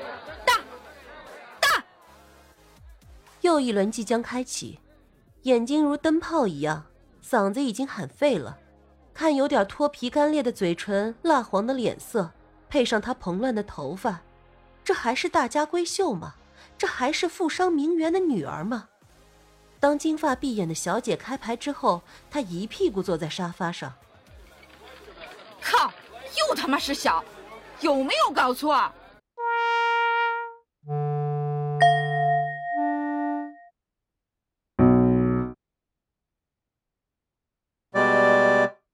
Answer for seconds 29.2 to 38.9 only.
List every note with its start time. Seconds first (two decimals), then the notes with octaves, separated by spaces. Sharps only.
29.39 A#4
30.86 D3
31.81 F5 A#6
32.74 D4
34.79 B1
37.95 B2 G3 G#3 D5